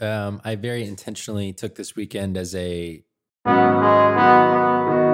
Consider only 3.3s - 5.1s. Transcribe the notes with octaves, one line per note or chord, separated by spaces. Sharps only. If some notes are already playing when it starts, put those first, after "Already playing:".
G#2 D#3 F#3 B3 C#4 F#4
G#3
D#3 F#3 B3 D#4 F#4
B3
D#3 B3 D#4 F#4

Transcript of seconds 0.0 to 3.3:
Um, I very intentionally took this weekend as a